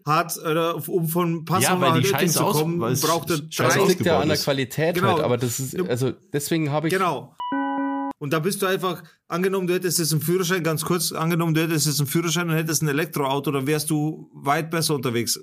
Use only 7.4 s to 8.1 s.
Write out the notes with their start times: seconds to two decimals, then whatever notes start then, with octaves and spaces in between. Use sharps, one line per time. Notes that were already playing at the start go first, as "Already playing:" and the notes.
Already playing: B5
7.52 C#4
7.78 C#4